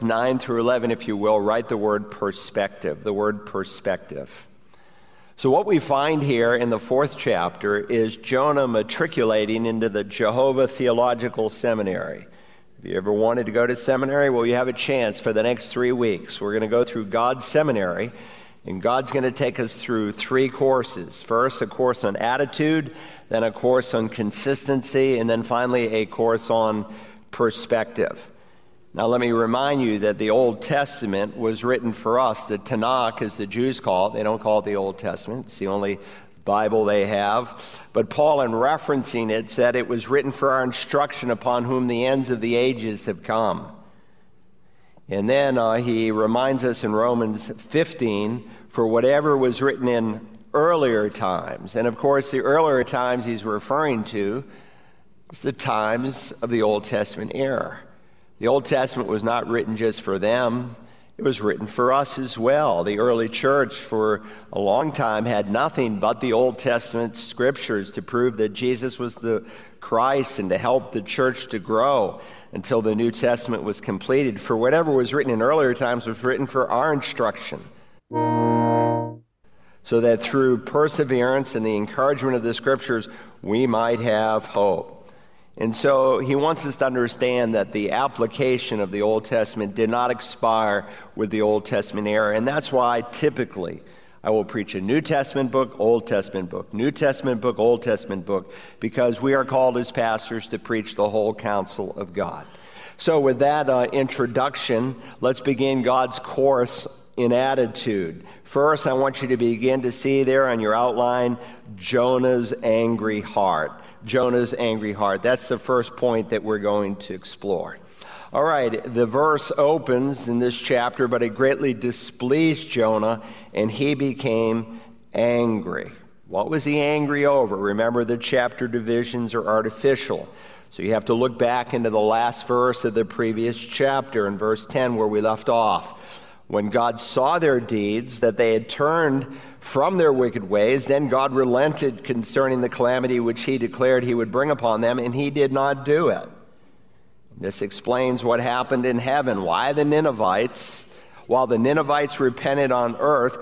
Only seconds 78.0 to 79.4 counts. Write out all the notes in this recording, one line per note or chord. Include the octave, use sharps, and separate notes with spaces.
A#2 D#4